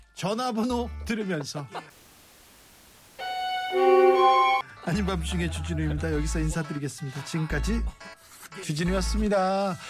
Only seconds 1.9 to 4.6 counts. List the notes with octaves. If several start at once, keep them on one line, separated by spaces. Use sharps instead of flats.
F#5
C4 F#4 G4
G5 C6 C#6